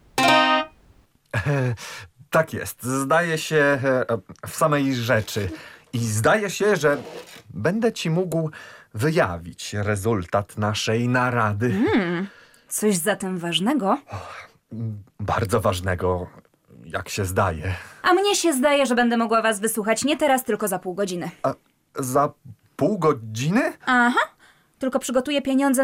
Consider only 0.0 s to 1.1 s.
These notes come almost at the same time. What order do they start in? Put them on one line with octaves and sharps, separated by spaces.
C4 F4 D#4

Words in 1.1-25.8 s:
E, tak jest, zdaje się e, w samej rzeczy. I zdaje się, że będę ci mógł wyjawić rezultat naszej narady. Coś zatem ważnego? Bardzo ważnego, jak się zdaje. A mnie się zdaje, że będę mogła was wysłuchać nie teraz, tylko za pół godziny. A za pół godziny? Aha. Tylko przygotuję pieniądze